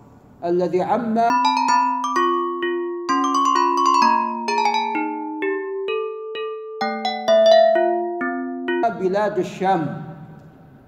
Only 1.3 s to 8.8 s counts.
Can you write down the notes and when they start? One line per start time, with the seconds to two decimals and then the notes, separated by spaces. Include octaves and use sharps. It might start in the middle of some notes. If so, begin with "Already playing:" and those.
Already playing: C4 B5
1.45 A5
1.57 A#5
1.68 C4 B5
2.04 D6
2.16 F4 C#6
2.63 F4
3.09 C#4 C6
3.24 D6
3.35 C#6
3.45 C6
3.55 F4 B5
3.77 C#6
3.86 C6
3.94 B5
4.02 A#3 A#5
4.48 G#4 A#5
4.58 A5
4.65 G#5
4.74 A5
4.95 D#4
5.42 G4
5.88 A4
6.35 A4
6.81 A3 G5
7.05 F#5
7.28 A3 E5
7.46 E5
7.52 F5
7.75 F4
8.21 C4
8.68 F4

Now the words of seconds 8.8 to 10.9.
بلاد الشام.